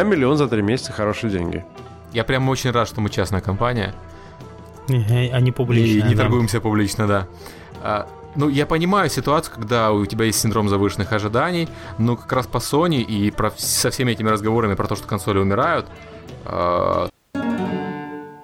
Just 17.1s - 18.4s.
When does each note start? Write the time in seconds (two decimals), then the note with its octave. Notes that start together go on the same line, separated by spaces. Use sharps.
17.35 C#4
17.42 A#3
17.50 D4
17.58 F#3
17.65 D3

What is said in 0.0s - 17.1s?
миллион за три месяца хорошие деньги. Я прям очень рад, что мы частная компания. А не публичная. И не да. торгуемся публично, да. А, Ну, я понимаю ситуацию, когда у тебя есть синдром завышенных ожиданий, но как раз по Sony и про, со всеми этими разговорами про то, что консоли умирают, э,